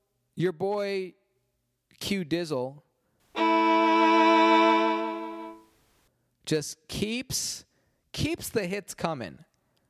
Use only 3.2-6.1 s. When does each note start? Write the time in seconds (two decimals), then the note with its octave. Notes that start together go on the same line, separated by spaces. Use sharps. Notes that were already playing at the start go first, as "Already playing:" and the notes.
3.36 A3 E4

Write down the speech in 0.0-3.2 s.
your boy Q Dizzle